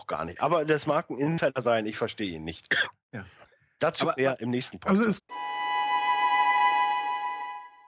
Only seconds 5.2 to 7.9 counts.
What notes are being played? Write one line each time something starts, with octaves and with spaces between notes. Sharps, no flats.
G#5 B5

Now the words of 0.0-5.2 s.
gar nicht. Aber das mag ein Insider sein, ich verstehe ihn nicht. Ja. Dazu Aber- mehr im nächsten Podcast. Also es